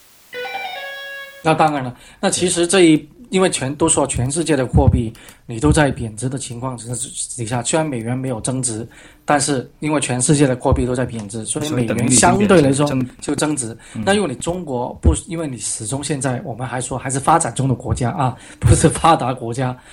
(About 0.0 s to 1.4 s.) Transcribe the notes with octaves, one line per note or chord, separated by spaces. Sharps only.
B4
G5
G5
F#5
C#5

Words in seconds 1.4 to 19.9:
那当然了，那其实这一因为全都说全世界的货币你都在贬值的情况之底下，虽然美元没有增值，但是因为全世界的货币都在贬值，所以美元相对来说就增值。那如果你中国不，因为你始终现在我们还说还是发展中的国家啊，不是发达国家